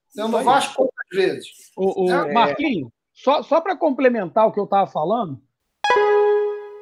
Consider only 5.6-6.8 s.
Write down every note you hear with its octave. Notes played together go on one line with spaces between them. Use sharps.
G#5
B4
G#4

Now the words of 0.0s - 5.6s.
né, no Vasco poucas vezes. O, o é. Marquinhos, só, só para complementar o que eu estava falando, o